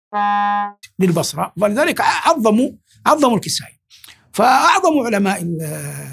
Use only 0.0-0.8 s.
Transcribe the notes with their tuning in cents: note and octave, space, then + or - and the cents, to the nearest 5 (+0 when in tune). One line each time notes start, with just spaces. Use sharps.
G#3 -25